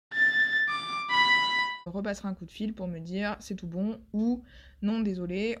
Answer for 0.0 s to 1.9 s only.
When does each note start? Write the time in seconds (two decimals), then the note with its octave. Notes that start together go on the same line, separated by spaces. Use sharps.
0.14 A6
0.69 D6
1.10 B5 B6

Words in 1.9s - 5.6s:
repassera un coup de fil pour me dire c'est tout bon ou non, désolé,